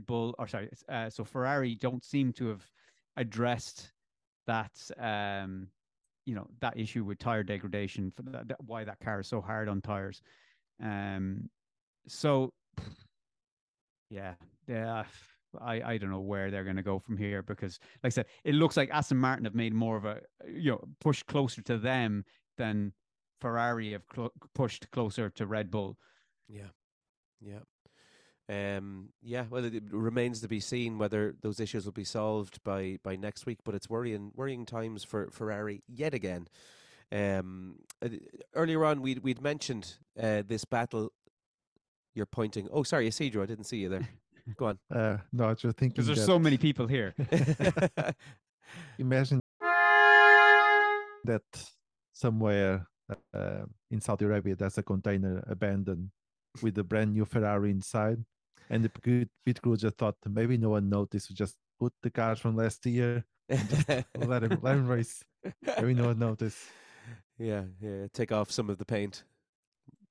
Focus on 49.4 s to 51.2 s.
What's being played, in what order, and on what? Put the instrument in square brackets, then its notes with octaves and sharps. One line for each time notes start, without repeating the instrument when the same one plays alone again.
[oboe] F4 [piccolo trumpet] G#4